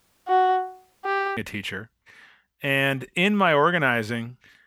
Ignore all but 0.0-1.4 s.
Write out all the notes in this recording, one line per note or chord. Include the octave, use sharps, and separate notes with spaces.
F#4
G4